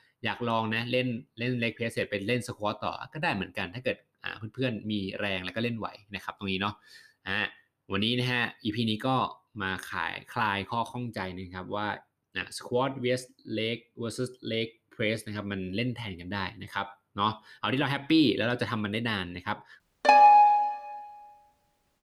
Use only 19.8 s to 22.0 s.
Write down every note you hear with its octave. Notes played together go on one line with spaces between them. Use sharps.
D5 G#5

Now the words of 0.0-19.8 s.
อยากลองนะเล่นเล่นเล็กเพรสเสร็จเป็นเล่นสควอตต่อก็ได้เหมือนกัน ถ้าเกิดเพื่อนๆมีแรงแล้วก็เล่นไหวนะครับตรงนี้เนาะอ่า วันนี้นะฮะ EP นี้ก็ มาขายคลายข้อข้องใจนะครับว่า นะ squat vs leg versus leg press นะครับมันเล่นแทนกันได้นะครับ เนาะเอาที่เราแฮปปี้แล้วเราจะทำมันได้นานนะครับ